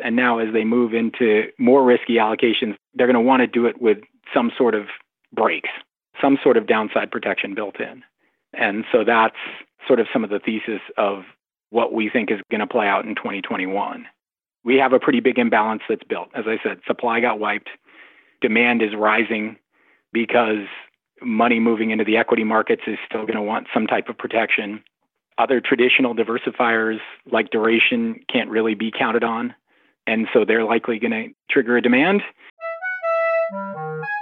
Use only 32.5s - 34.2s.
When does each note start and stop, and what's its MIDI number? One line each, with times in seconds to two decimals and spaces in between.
32.61 32.74 76
32.82 32.97 78
33.03 33.44 76
33.52 33.71 55
33.74 34.02 51
34.03 34.17 80